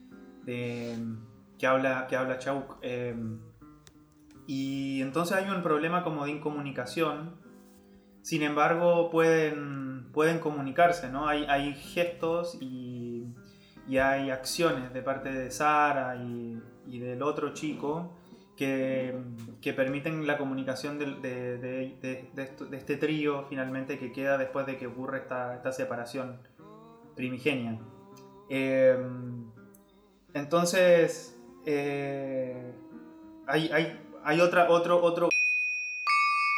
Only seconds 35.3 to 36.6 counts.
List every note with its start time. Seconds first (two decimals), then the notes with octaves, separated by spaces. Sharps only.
35.31 D#7
36.07 D6 C#7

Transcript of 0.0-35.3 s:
de, que habla, que habla Chauk. Eh, y entonces hay un problema como de incomunicación. Sin embargo, pueden, pueden comunicarse, ¿no? Hay, hay gestos y y hay acciones de parte de Sara y, del otro chico que, que permiten la comunicación de, de- de- de- este trío finalmente que queda después de que ocurre esta, esta separación primigenia. Eh, entonces, eh, hay, hay, hay otra, otro, otro